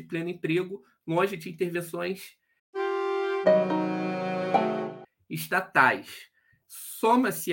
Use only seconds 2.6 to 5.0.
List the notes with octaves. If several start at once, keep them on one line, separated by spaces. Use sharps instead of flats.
F4 G4
C3 D#3 F#3 G3 D#5
D#4
A3 G#4 G5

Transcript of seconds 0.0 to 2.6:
pleno emprego, longe de intervenções